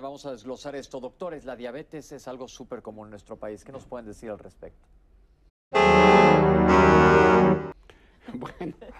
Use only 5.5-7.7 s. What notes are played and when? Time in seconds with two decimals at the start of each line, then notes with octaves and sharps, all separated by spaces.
5.74 D#2 F#3 G3 A3 C4 G#4
6.68 F#2